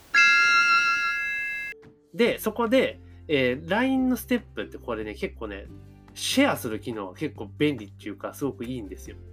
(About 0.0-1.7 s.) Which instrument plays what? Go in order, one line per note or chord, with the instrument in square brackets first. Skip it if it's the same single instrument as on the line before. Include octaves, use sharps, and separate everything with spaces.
[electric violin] F6 [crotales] G#6 C7 E7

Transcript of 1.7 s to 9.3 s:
で、そこで、えー、LINE のステップってこれね、結構ね、シェアする機能は結構便利っていうか、すごくいいんですよ。